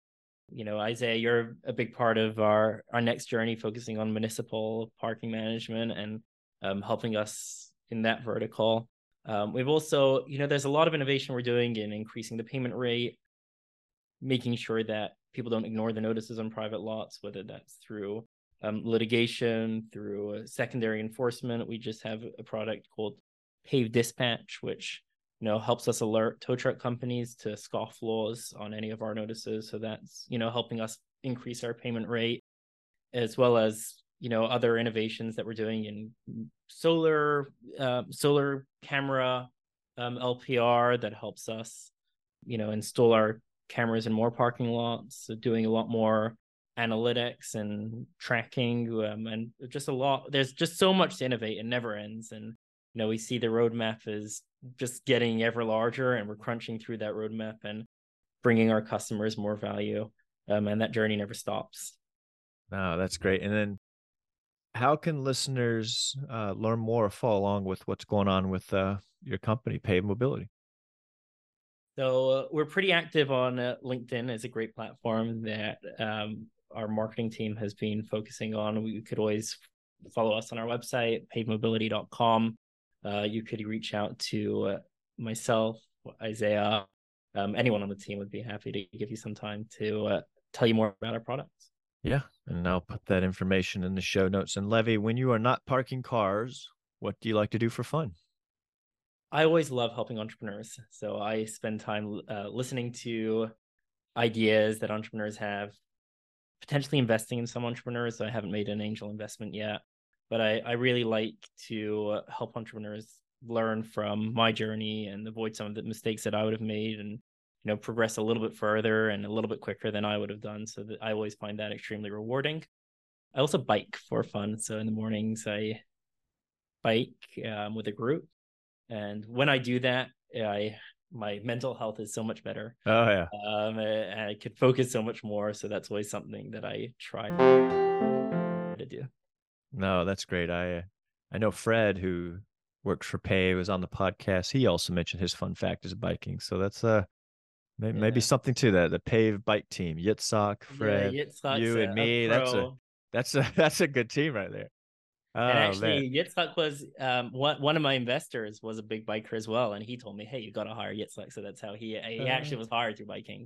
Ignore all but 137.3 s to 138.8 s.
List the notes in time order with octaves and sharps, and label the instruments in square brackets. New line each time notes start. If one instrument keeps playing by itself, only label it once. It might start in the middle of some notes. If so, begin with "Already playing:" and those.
Already playing: [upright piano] F3
[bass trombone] C3 [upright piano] G4
[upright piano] G4
[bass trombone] C3 [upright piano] A3
[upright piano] F3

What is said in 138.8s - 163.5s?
to do. No, that's great. I I know Fred, who works for Pave, was on the podcast. He also mentioned his fun fact is biking. So that's uh maybe, yeah. maybe something to that. The Pave bike team, Yitzhak, Fred, yeah, you and me. That's a that's a that's a good team right there. Oh, and actually, man. Yitzhak was um, one one of my investors was a big biker as well, and he told me, "Hey, you got to hire Yitzhak." So that's how he he uh, actually was hired through biking.